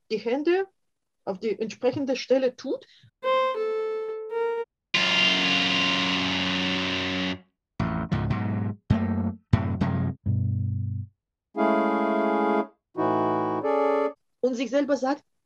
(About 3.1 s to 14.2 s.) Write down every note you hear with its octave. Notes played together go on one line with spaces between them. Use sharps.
C5
A4
A#4
F#2 F4
A1 F2
C#2 G#2 B2 F3
G#2 B2 F#3
F#2 A3 A#3
F#2 A2 C3
F#2 C3 F3 G#3
G2 B2
G#3 A3 C#4 E4 G#4 F5
A2 E3 D#4 E4 F#4
C#4 G#4 A4 D5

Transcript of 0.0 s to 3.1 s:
die Hände auf die entsprechende Stelle tut